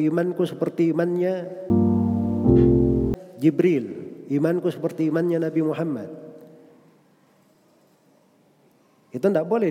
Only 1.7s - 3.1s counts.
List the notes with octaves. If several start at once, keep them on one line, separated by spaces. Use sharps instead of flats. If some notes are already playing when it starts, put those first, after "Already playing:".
Already playing: G2 F3 A#3
C2 A#2 A3 C4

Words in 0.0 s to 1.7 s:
imanku seperti imannya